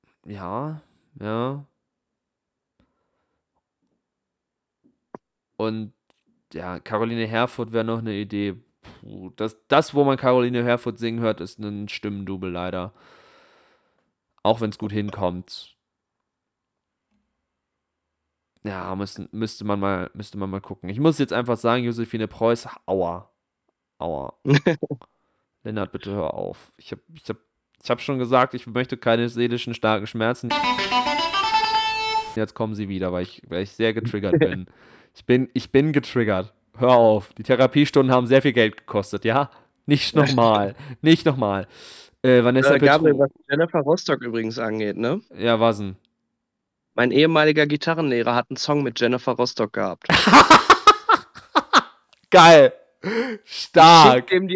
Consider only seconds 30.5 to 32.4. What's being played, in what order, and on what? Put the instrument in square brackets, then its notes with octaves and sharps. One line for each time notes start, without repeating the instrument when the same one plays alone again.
[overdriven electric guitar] D4
B3
G3
B3
D4
E4
G4
A4
A4
A4
A4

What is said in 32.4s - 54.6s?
Jetzt kommen sie wieder, weil ich, weil ich sehr getriggert bin. Ich bin, ich bin getriggert. Hör auf. Die Therapiestunden haben sehr viel Geld gekostet, ja? Nicht nochmal. Nicht nochmal. Äh, Vanessa äh, Gabriel, was Jennifer Rostock übrigens angeht, ne? Ja, was denn? Mein ehemaliger Gitarrenlehrer hat einen Song mit Jennifer Rostock gehabt. Geil. Stark.